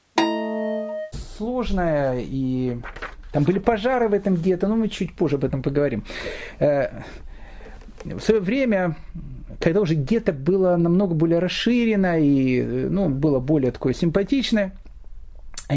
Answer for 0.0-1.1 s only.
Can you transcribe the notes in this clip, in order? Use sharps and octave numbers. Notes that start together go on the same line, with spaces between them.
A3 E4 D#5 A#5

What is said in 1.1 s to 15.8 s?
сложная, и там были пожары в этом гетто, но мы чуть позже об этом поговорим. Э, в свое время, когда уже гетто было намного более расширено и ну, было более такое симпатичное, о